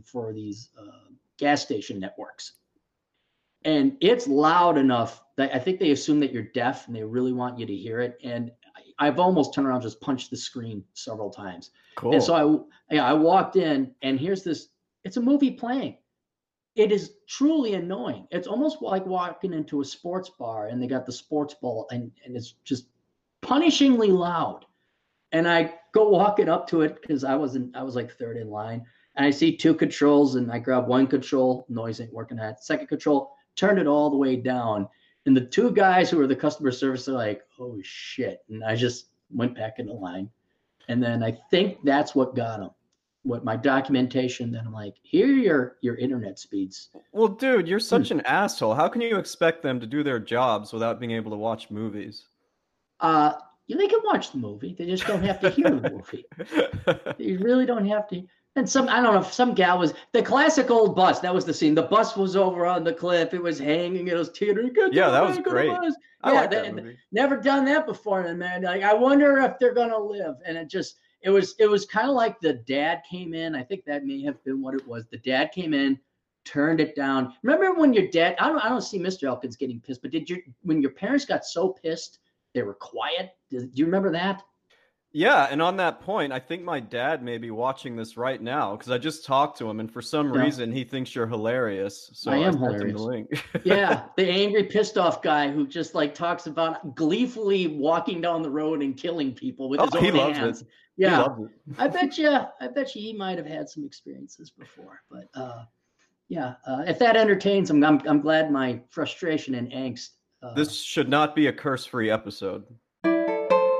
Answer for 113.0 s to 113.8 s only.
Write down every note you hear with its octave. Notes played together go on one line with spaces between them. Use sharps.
E4 D5
A4
A4 C5